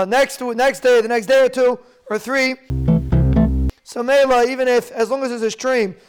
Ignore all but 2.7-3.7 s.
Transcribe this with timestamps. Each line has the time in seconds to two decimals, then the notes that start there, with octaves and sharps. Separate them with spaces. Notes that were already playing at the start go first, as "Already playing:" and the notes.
Already playing: C2 C3
2.88 E3 A3
3.12 C2 C3 E3
3.36 E3 A3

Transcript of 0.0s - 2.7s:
next next day, the next day or two or three.